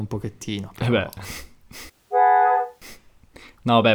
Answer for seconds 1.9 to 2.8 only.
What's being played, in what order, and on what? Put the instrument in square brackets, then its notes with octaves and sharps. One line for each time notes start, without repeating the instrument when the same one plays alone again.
[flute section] G#4 B4 F#5 A5